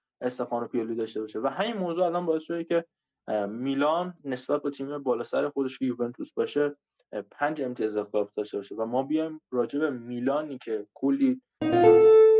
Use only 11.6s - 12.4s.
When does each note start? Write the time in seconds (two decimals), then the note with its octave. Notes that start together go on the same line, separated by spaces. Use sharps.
11.61 D#4
11.72 F4
11.83 A4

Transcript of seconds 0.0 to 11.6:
استفانو پیولی داشته باشه. و همین موضوع الان باعث شده که میلان نسبت به تیم بالا سر خودش که یوونتوس باشه پنج امتیاز اختلاف داشته باشه. و ما بیایم راجع به میلانی که کلی